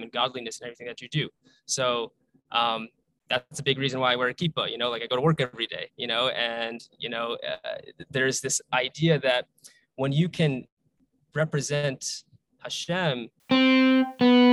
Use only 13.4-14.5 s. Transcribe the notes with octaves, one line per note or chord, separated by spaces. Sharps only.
C4
B3